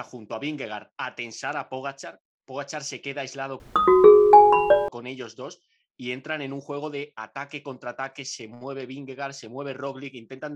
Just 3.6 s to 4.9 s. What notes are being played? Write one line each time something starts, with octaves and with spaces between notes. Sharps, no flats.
D#6
F#4
G#4
G#5
B5
D5